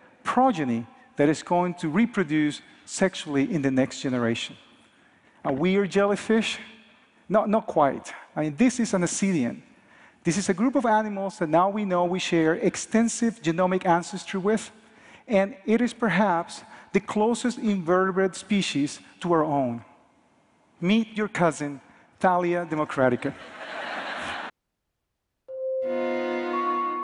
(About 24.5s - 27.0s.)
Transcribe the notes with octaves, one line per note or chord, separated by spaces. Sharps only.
C5
B3 D#4 F4
C#6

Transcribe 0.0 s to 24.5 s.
progeny that is going to reproduce sexually in the next generation. A weird jellyfish? Not, not quite. I mean, this is an ascidian. This is a group of animals that now we know we share extensive genomic ancestry with, and it is perhaps the closest invertebrate species to our own. Meet your cousin, Thalia democratica.